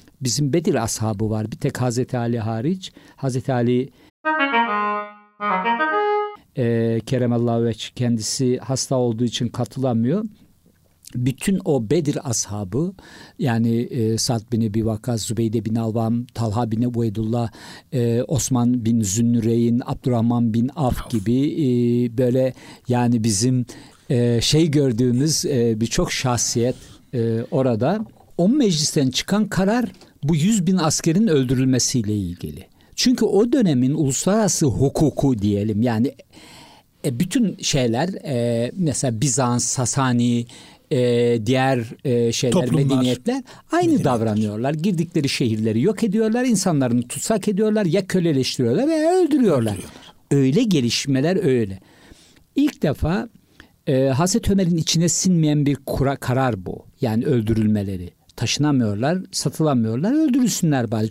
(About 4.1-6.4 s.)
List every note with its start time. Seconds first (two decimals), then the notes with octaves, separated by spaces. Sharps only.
4.25 D#4
4.39 C#4
4.53 A#3
4.67 G#3
5.41 G#3
5.50 F#3
5.64 A#3
5.79 D#4
5.92 G#4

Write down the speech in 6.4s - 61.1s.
e, Keremallahu ve kendisi hasta olduğu için katılamıyor. Bütün o Bedir ashabı yani e, Sad bin Ebi Vakas, Zübeyde bin Alvam, Talha bin Ubeydullah, e, Osman bin Zünnüreyn, Abdurrahman bin Af gibi e, böyle yani bizim e, şey gördüğümüz e, birçok şahsiyet e, orada. O meclisten çıkan karar bu 100 bin askerin öldürülmesiyle ilgili. Çünkü o dönemin uluslararası hukuku diyelim yani e, bütün şeyler e, mesela Bizans, Sasani, e, diğer e, şeyler Toplumlar, medeniyetler aynı medeniyetler. davranıyorlar. Girdikleri şehirleri yok ediyorlar, insanlarını tutsak ediyorlar, ya köleleştiriyorlar veya öldürüyorlar. öldürüyorlar. Öyle gelişmeler öyle. İlk defa e, Hazreti Ömer'in içine sinmeyen bir kura, karar bu. Yani öldürülmeleri. Taşınamıyorlar, satılamıyorlar, öldürülsünler bari.